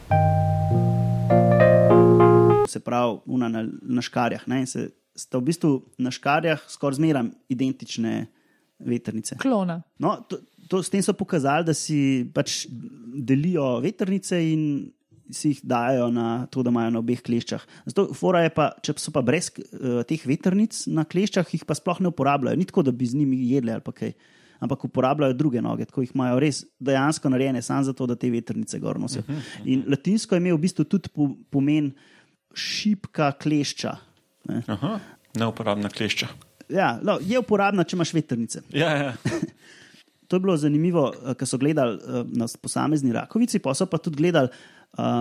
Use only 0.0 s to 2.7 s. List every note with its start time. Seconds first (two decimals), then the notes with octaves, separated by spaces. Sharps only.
0.10 G2 D#3 D#5 G5
0.71 A#2 F3
1.30 A#2 F3 D5 F5
1.52 D5
1.60 C5 D#5
1.90 A#2 F3 F4 G#4
2.20 F4 G#4
2.50 G#4